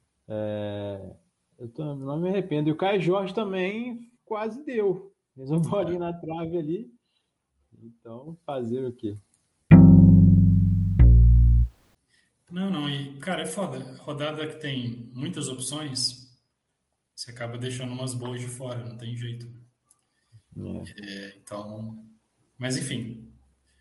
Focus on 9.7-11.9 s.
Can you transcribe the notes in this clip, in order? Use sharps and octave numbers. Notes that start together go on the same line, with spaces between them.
G1 E3 F#3 C4
A#1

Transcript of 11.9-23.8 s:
Não, não, e, cara, é foda. Rodada que tem muitas opções, você acaba deixando umas boas de fora, não tem jeito. É. É, então, mas enfim,